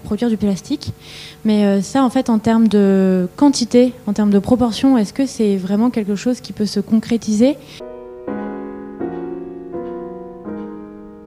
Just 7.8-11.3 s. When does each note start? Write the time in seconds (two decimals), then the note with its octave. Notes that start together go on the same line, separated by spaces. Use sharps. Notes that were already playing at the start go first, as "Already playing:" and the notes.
Already playing: B3 F#4 A#4 D#5
8.27 G#3 C#4 F#4 B4
9.00 F3 A#3 C#4 F#4
9.73 F#3 B3 F4
10.45 G#3 D#4 A#4